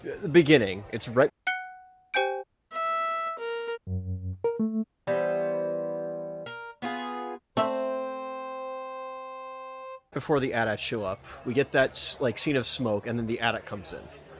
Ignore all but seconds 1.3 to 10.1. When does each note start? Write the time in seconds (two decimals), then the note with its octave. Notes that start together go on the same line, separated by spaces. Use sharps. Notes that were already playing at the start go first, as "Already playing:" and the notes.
1.47 F#5 F#6 C#7 G7
2.14 G4 C5 G5 G#5 G6 D7
2.72 E5
3.39 A#4
3.87 F#2
4.44 A#4
4.59 A3
5.07 E3 G3 B3 C5
6.46 A#4
6.82 B3 F4 G#4
7.57 A3 C4 C5 E5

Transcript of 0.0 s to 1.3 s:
the beginning. It's right